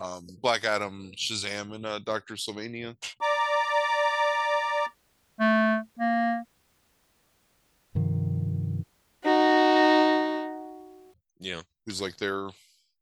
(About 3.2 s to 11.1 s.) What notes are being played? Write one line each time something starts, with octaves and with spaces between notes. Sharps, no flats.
D5 A#5 D6
A3
A#3
G2 C3 D#3 F3
D#4 F#4